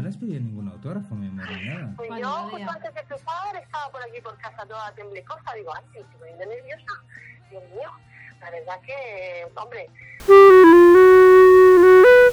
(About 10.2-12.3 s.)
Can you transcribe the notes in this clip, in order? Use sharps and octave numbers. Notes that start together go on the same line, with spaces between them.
G4
F#4
E4
F4
F#4
F4
F#4
B4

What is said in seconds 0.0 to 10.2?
No le has pedido ningún autógrafo, mi amor, ni nada. Pues yo, justo ya. antes de empezar, estaba por aquí por casa toda temblecosa. Digo, ay, sí, estoy poniendo nerviosa. Dios mío, la verdad que, hombre,